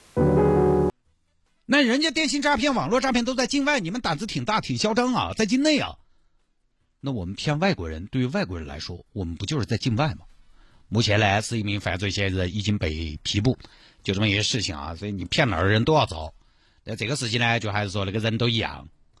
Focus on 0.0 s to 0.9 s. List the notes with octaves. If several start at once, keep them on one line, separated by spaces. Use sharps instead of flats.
D#2 D3 F#3 B4
G#4
F#4